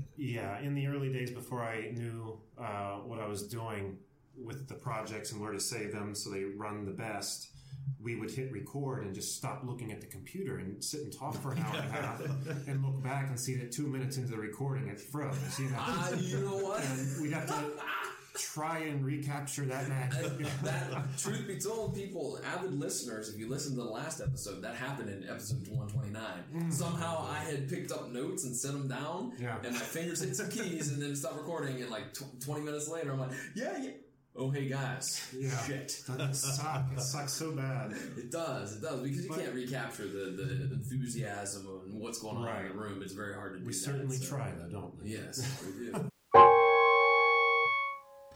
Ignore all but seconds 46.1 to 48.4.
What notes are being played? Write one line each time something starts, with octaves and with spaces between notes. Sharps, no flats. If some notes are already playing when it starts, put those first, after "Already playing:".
A#4 C#5 G5 G#5 C6 C#6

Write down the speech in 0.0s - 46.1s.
Yeah, in the early days before I knew uh, what I was doing with the projects and where to save them so they run the best, we would hit record and just stop looking at the computer and sit and talk for an hour and a half and look back and see that two minutes into the recording it froze. You know, Ah, you know what? and we'd have to try and recapture that magic. that truth be told, people, avid listeners, if you listen to the last episode, that happened in episode 129. Mm. Somehow I had picked up notes and set them down, Yeah. and my fingers hit some keys, and then stopped recording. And like tw- 20 minutes later, I'm like, yeah, yeah. Oh, hey guys, Yeah. shit. Doesn't suck. It sucks so bad. It does, it does, because you But- can't recapture the, the enthusiasm and what's going on in the room. It's very hard to do. We that, certainly so- try, though, don't we? Yes, we do.